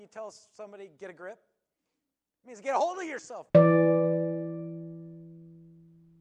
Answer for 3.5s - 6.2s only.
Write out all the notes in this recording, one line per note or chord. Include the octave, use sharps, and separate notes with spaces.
E3 D5